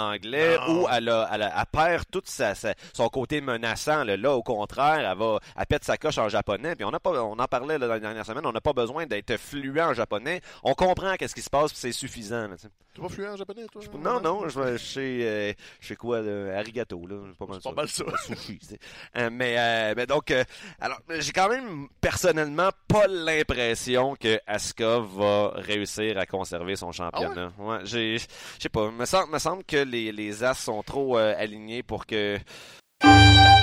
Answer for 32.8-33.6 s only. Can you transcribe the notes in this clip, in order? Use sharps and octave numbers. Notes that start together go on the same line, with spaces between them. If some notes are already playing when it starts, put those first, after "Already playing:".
D#2 G#2 D4 G5